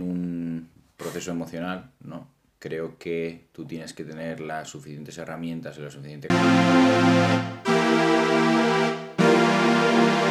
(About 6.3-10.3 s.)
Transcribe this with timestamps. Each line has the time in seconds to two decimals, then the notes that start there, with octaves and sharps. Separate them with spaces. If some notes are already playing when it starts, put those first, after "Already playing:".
Already playing: A2 F3 C4 F4
7.65 E3 A#3 E4 G4
9.18 E3 G3 A#3 F4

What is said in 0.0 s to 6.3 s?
un proceso emocional, ¿no? Creo que tú tienes que tener las suficientes herramientas y la suficiente